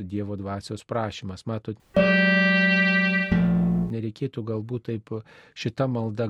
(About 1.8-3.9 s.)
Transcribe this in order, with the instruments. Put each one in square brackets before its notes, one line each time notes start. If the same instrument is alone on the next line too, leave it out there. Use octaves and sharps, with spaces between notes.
[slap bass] F#3 G#3 [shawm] G4 [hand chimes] D5
[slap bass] A#1 F3 A3